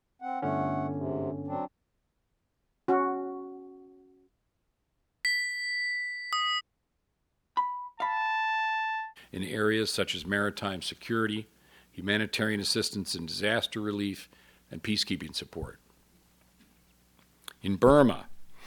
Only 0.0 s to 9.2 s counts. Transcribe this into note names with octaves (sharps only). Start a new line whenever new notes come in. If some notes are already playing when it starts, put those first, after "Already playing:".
C4 F#5
G1 D3 A3 C#4 F#5
G#2 C3
F#3 C4 D4
C#4 F#4
B6
D#6
B5
F5 A5 B5